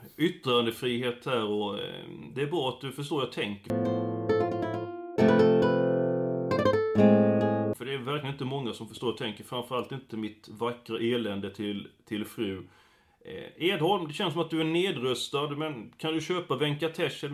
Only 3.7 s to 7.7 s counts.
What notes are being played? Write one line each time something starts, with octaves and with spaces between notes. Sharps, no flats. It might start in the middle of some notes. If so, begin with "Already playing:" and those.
Already playing: A2 F3 B3
C5
A4
F4
F4
E4
F4
C3 F3 A3 A4
B4
A4
B4
C5
D5
C5
A4
A2 G#3 C4
G#4